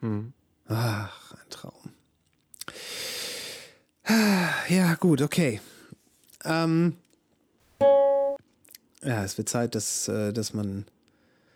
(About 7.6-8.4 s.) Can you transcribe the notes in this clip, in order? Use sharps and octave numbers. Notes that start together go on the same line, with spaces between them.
C#4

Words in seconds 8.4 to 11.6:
ja, es wird Zeit, dass, äh, dass man.